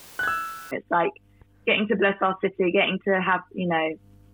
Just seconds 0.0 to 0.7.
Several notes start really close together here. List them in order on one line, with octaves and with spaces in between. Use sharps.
F#6 G#6 E6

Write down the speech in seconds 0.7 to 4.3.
It's like getting to bless our city, getting to have you know